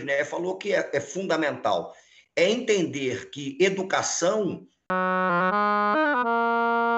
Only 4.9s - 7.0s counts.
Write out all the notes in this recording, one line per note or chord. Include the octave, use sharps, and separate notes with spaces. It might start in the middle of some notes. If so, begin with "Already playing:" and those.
Already playing: F#3
F3
F#3
G#3
D#4
D4
B3
A#3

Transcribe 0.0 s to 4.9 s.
Ginéia falou que é, é fundamental é entender que educação